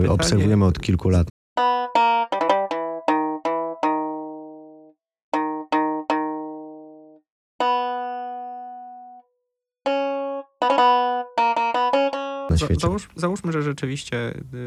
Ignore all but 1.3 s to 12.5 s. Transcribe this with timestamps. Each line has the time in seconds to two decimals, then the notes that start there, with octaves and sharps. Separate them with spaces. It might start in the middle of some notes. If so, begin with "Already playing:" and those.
1.57 B3
1.95 A#3
2.32 G3
2.41 E3
2.49 G3
2.71 E3
3.08 D#3
3.45 E3
3.83 D#3
5.33 D#3
5.72 D#3
6.10 D#3
7.60 B3
9.86 C#4
10.62 B3
10.70 C#4
10.78 B3
11.38 A#3
11.56 A#3
11.74 B3
11.93 C#4
12.13 C#4